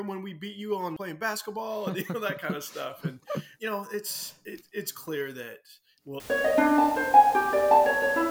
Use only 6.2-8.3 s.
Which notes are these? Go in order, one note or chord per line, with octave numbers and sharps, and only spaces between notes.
C#5
D#5
D4
A5
C5
G#5
G4
D5
A5
C#5
C#5
E4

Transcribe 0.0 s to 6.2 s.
when we beat you on playing basketball?" And you know that kind of stuff. And you know, it's it, it's clear that, well,